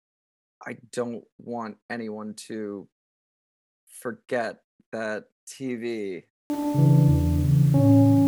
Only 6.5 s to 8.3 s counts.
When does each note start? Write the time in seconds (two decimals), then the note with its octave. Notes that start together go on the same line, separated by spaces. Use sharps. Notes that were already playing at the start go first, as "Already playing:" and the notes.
Already playing: D4
6.74 C#3 E3
7.08 E2
7.41 C#3 E3
7.74 A2 C#4
8.08 E3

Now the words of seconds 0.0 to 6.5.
I don't want anyone to forget that TV